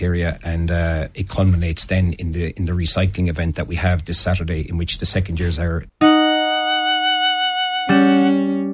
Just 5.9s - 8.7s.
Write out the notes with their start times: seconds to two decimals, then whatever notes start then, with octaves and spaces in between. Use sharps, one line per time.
6.01 D#4 F#5
7.89 G3 C#4 G6 E7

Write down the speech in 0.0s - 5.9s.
area, and uh, it culminates then in the in the recycling event that we have this Saturday, in which the second years are